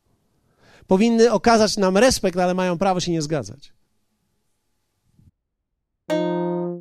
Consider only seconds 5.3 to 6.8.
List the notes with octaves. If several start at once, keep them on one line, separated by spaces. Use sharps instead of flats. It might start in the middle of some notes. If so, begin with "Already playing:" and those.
F3 D#4